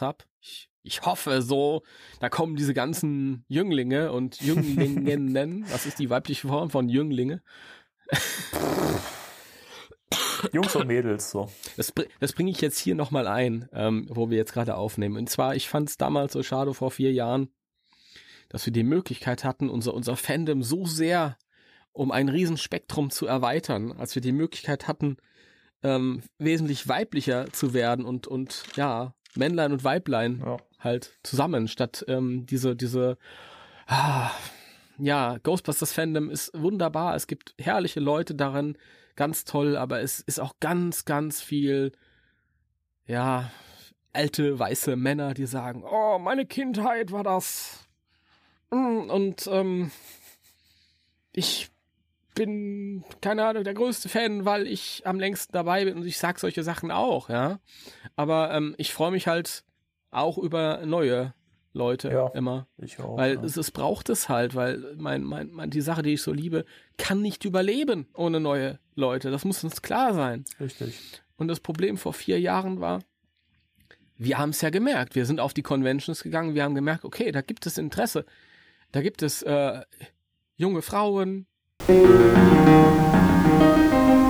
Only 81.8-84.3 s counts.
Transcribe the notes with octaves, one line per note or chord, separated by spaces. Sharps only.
F#3
A#2
A#2
F#2
D#3
D#3
F#2
D#3
F#2
F#2
D#3
D#4
D#4
C4
C4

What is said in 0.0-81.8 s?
habe. Ich, ich hoffe so, da kommen diese ganzen Jünglinge und Jünglingen. was ist die weibliche Form von Jünglinge? Jungs und Mädels, so. Das, das bringe ich jetzt hier nochmal ein, ähm, wo wir jetzt gerade aufnehmen. Und zwar, ich fand es damals so schade vor vier Jahren, dass wir die Möglichkeit hatten, unser, unser Fandom so sehr um ein Riesenspektrum zu erweitern, als wir die Möglichkeit hatten, ähm, wesentlich weiblicher zu werden und, und ja, Männlein und Weiblein ja. halt zusammen, statt ähm, diese, diese, ah, ja, Ghostbusters Fandom ist wunderbar. Es gibt herrliche Leute darin, ganz toll, aber es ist auch ganz, ganz viel, ja, alte weiße Männer, die sagen, oh, meine Kindheit war das. Mm, und ähm, ich bin, keine Ahnung, der größte Fan, weil ich am längsten dabei bin und ich sag solche Sachen auch, ja. Aber ähm, ich freue mich halt auch über neue Leute ja, immer. Ich auch. Weil ja. es, es braucht es halt, weil mein, mein, mein, die Sache, die ich so liebe, kann nicht überleben ohne neue Leute. Das muss uns klar sein. Richtig. Und das Problem vor vier Jahren war, wir haben es ja gemerkt. Wir sind auf die Conventions gegangen, wir haben gemerkt, okay, da gibt es Interesse. Da gibt es äh, junge Frauen,